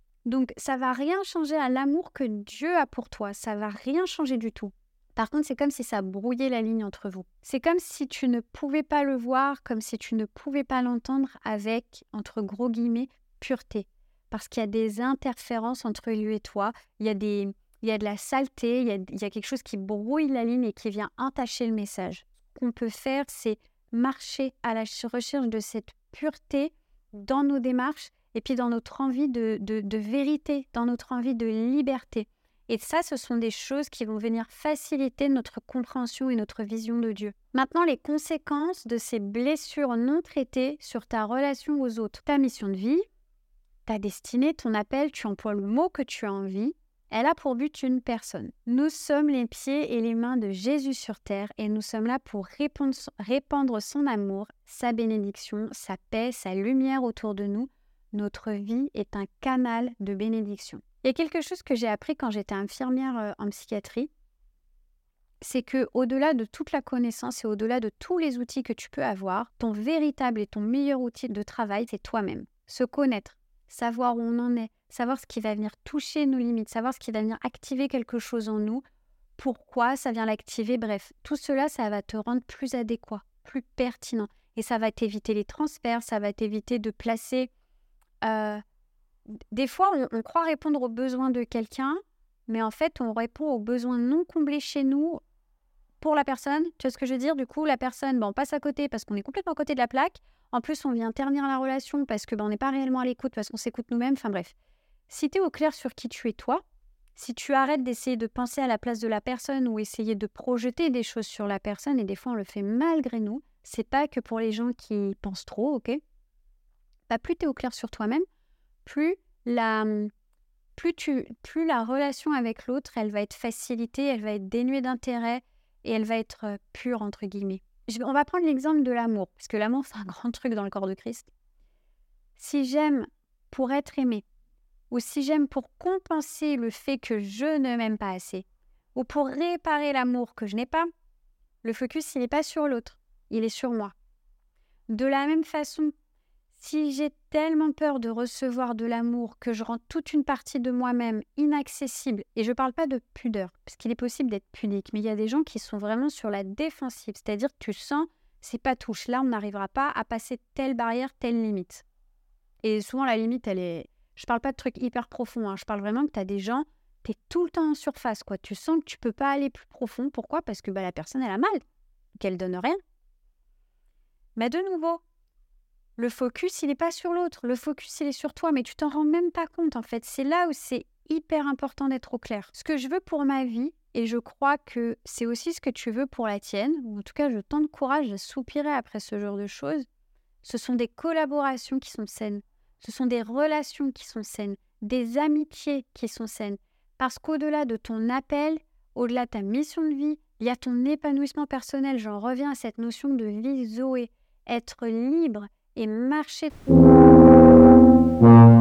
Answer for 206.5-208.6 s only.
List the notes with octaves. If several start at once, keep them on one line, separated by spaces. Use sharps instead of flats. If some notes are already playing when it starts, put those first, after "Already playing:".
E2 C4
A#2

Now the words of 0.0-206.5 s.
Donc, ça va rien changer à l'amour que Dieu a pour toi. Ça va rien changer du tout. Par contre, c'est comme si ça brouillait la ligne entre vous. C'est comme si tu ne pouvais pas le voir, comme si tu ne pouvais pas l'entendre avec, entre gros guillemets, pureté. Parce qu'il y a des interférences entre lui et toi. Il y a, des, il y a de la saleté, il y a, il y a quelque chose qui brouille la ligne et qui vient entacher le message. Ce qu'on peut faire, c'est marcher à la recherche de cette pureté dans nos démarches et puis dans notre envie de, vérité, dans notre envie de liberté. Et ça, ce sont des choses qui vont venir faciliter notre compréhension et notre vision de Dieu. Maintenant, les conséquences de ces blessures non traitées sur ta relation aux autres. Ta mission de vie, ta destinée, ton appel, tu emploies le mot que tu as envie, elle a pour but une personne. Nous sommes les pieds et les mains de Jésus sur terre et nous sommes là pour répandre son amour, sa bénédiction, sa paix, sa lumière autour de nous. Notre vie est un canal de bénédiction. Il y a quelque chose que j'ai appris quand j'étais infirmière euh, en psychiatrie, c'est que au-delà de toute la connaissance et au-delà de tous les outils que tu peux avoir, ton véritable et ton meilleur outil de travail, c'est toi-même. Se connaître, savoir où on en est, savoir ce qui va venir toucher nos limites, savoir ce qui va venir activer quelque chose en nous, pourquoi ça vient l'activer, bref, tout cela, ça va te rendre plus adéquat, plus pertinent. Et ça va t'éviter les transferts, ça va t'éviter de placer... Euh, des fois, on, croit répondre aux besoins de quelqu'un, mais en fait, on répond aux besoins non comblés chez nous pour la personne. Tu vois ce que je veux dire? Du coup, la personne, bon, on passe à côté parce qu'on est complètement à côté de la plaque. En plus, on vient ternir la relation parce que ben, on n'est pas réellement à l'écoute, parce qu'on s'écoute nous-mêmes. Enfin bref. Si tu es au clair sur qui tu es toi, si tu arrêtes d'essayer de penser à la place de la personne ou essayer de projeter des choses sur la personne, et des fois on le fait malgré nous, c'est pas que pour les gens qui pensent trop, ok? Bah, Plus tu es au clair sur toi-même, plus la, plus, tu, plus la relation avec l'autre, elle va être facilitée, elle va être dénuée d'intérêt et elle va être euh, pure, entre guillemets on va prendre l'exemple de l'amour, parce que l'amour, c'est un grand truc dans le corps de Christ. Si j'aime pour être aimé, ou si j'aime pour compenser le fait que je ne m'aime pas assez, ou pour réparer l'amour que je n'ai pas, le focus, il n'est pas sur l'autre, il est sur moi. De la même façon, si j'ai tellement peur de recevoir de l'amour que je rends toute une partie de moi-même inaccessible, et je ne parle pas de pudeur, parce qu'il est possible d'être pudique, mais il y a des gens qui sont vraiment sur la défensive, c'est-à-dire que tu sens, c'est pas touche, là on n'arrivera pas à passer telle barrière, telle limite. Et souvent la limite, elle est... Je parle pas de trucs hyper profonds, hein. je parle vraiment que tu as des gens, tu es tout le temps en surface, quoi. Tu sens que tu peux pas aller plus profond. Pourquoi? Parce que bah, la personne, elle a mal, qu'elle donne rien. Mais de nouveau, le focus, il n'est pas sur l'autre. Le focus, il est sur toi, mais tu t'en rends même pas compte, en fait. C'est là où c'est hyper important d'être au clair. Ce que je veux pour ma vie, et je crois que c'est aussi ce que tu veux pour la tienne, ou en tout cas, je courage à soupirer après ce genre de choses, ce sont des collaborations qui sont saines. Ce sont des relations qui sont saines, des amitiés qui sont saines. Parce qu'au-delà de ton appel, au-delà de ta mission de vie, il y a ton épanouissement personnel. J'en reviens à cette notion de vie Zoé. Être libre, et marcher